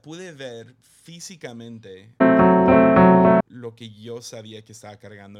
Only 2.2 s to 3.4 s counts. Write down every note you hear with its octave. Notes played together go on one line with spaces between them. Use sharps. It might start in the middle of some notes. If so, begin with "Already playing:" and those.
Already playing: F#3 A3 C4
F#3
A3 C4
F#3
A3